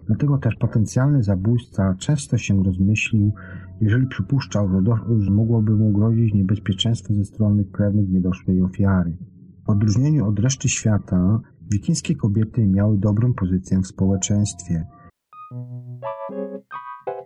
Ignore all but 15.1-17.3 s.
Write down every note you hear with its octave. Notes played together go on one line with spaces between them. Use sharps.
D#6
B2
C#5 E5 A5 B5 D6
G3 C4 G#4 C5 C#5
B5 C#6 D#6 G6
G4 B4 C5 E5 F#5 G#5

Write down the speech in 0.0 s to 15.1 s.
Dlatego też potencjalny zabójca często się rozmyślił, jeżeli przypuszczał, że, mogłoby mu grozić niebezpieczeństwo ze strony krewnych niedoszłej ofiary. W odróżnieniu od reszty świata, wikińskie kobiety miały dobrą pozycję w społeczeństwie.